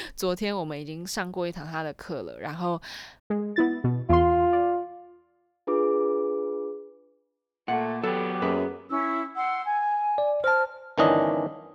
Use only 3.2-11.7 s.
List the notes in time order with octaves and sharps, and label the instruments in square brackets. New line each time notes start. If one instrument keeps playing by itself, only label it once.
[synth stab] G#3
B3 E4 A6
B2
[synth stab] E2 C6 [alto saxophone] F4
[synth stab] D5
[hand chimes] D4 F4 G#4 B4 D6
[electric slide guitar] A#2 [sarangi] A3 [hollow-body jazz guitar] F#5
[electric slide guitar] F#3 G4 [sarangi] B3 [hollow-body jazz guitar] A4
[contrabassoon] F#2 [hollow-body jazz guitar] A#3 G#4 B4
[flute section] C#4 E4 E6
F#5 C6 E6
G#5
[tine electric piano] D5
[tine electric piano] C5 A5 [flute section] F6
[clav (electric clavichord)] G1 D#3 E3 C#4 D4 D#5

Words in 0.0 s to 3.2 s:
昨天我们已经上过一堂他的课了，然后